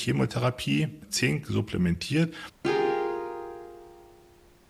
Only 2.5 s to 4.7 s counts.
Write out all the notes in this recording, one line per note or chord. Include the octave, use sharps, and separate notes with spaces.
F4 G4 G#4 A#4